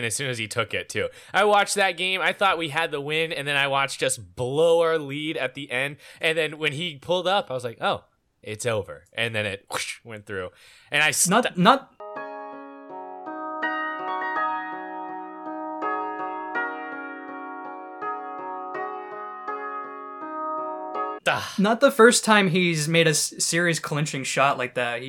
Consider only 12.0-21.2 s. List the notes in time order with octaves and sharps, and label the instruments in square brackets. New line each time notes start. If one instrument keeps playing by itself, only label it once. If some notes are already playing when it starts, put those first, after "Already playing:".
Already playing: [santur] G#3 A#5
C#4 G#5 C#6
C#4
F#3
D#4
D#4 F#5 A#5
F#3
C#6
A#5
F#3 D#5 G#5
F#3
F#3
D#4
F#3 G#4 C#5
F#3
C#4 F#4 A#4
C#4
C#4
C#4
F#3 G#4
F#3
G#3 F#4
G#3
C#4 G#4
C#4
D#4
F#3
F#3 G#4 C#5